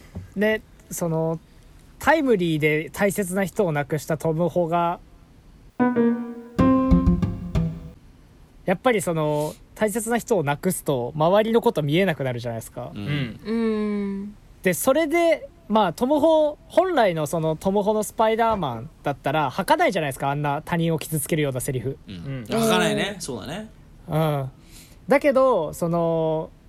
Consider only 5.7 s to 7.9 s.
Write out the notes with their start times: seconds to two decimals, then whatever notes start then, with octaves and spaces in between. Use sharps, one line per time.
5.80 B3
5.96 A#3
6.59 F3 C4
6.91 F3
7.06 F3
7.22 F3
7.55 E3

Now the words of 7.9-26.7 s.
やっぱりその大切な人を亡くすと周りのこと見えなくなるじゃないですか、ううん。んうん。でそれでまあトム・ホ本来のそのトム・ホのスパイダーマンだったら吐かないじゃないですか。あんな他人を傷つけるようなセリフ。うん。うん。書かないね。そうだね。うん。だけどその